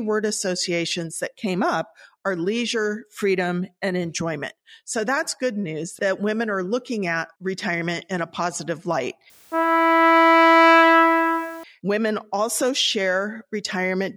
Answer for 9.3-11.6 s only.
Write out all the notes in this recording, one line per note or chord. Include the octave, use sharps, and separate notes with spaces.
E4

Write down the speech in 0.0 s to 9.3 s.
word associations that came up are leisure, freedom, and enjoyment. So that's good news that women are looking at retirement in a positive light.